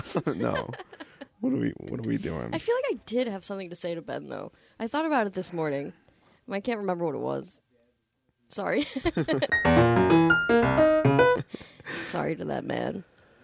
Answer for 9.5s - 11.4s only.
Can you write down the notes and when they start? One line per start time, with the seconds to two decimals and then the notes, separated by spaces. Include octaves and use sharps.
9.52 A#6
9.65 E2
9.76 A#2
9.96 F#2
10.10 E3
10.30 F6
10.49 A#3
10.62 C2
10.78 D#4
11.05 C#3
11.19 B4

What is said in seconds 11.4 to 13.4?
Sorry to that man.